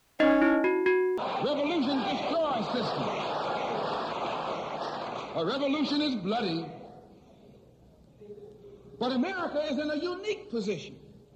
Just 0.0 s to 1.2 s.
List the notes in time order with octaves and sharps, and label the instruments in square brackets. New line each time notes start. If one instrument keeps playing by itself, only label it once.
[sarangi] C#4 [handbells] D#4 D#5
[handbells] E4
F#4
F#4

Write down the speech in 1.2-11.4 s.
Revolutions destroy systems. A revolution is bloody. But America is in a unique position.